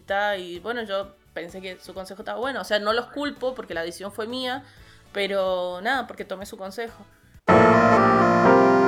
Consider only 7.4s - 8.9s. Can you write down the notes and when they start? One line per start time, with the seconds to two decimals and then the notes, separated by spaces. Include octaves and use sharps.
7.48 A#1 A2 F3 A#3 A4
7.72 F4
7.92 A4
7.96 G4
8.20 F4
8.43 C3 G3 C4 G4 A#4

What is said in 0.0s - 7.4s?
tal? Y bueno, yo pensé que su consejo estaba bueno. O sea, no los culpo porque la decisión fue mía, pero nada, porque tomé su consejo.